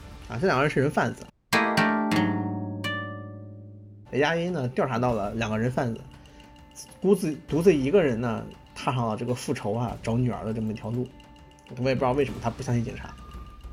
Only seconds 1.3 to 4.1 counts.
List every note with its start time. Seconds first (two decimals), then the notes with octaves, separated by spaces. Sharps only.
1.53 A3 A#3 E4 G4 G#4 D#5
1.77 A3 D4 G4 A#4
2.11 G#2 F#3
2.84 D5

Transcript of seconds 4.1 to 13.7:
雷佳音呢调查到了两个人贩子，孤自独自一个人呢踏上了这个复仇啊找女儿的这么一条路。我也不知道为什么他不相信警察。